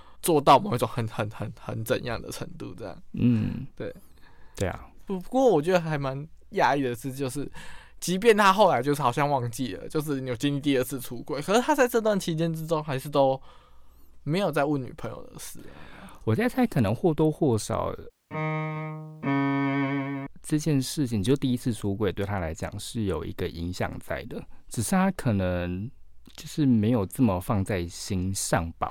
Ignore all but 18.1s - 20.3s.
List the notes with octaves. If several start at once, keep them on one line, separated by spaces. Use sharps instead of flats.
D#3
C#3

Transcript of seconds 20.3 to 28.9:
这件事情，就第一次出轨对他来讲是有一个影响在的，只是他可能就是没有这么放在心上吧。